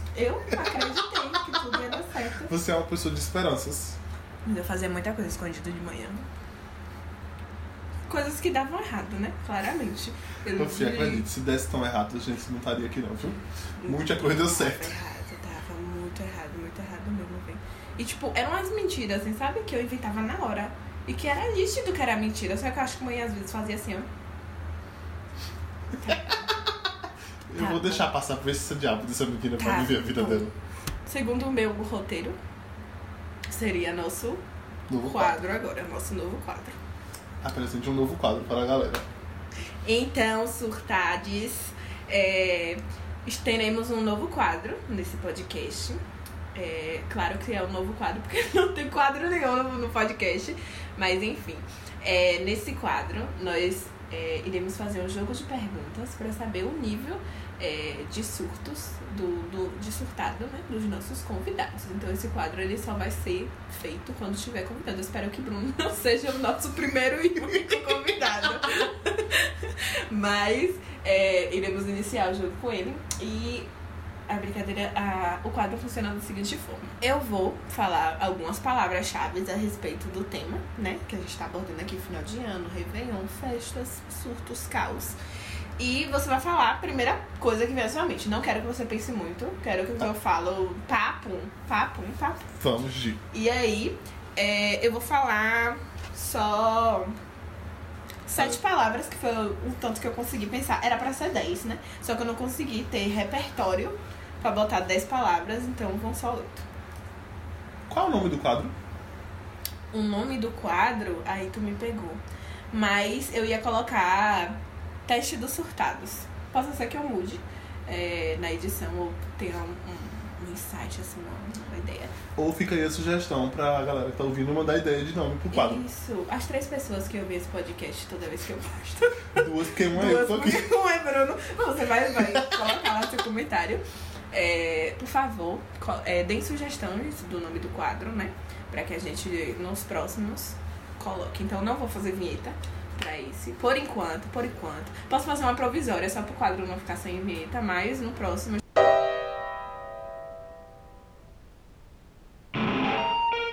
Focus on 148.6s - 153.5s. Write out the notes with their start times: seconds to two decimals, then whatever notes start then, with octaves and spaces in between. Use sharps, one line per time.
148.76 G4 B4 C#5 D#5 E5 G5
152.55 D3 F#3 A3
152.67 G3 G#3 C4 G4 G#4
152.84 A4 A#4 C#5 E5 G5 G#5
152.98 A#5
153.33 A#4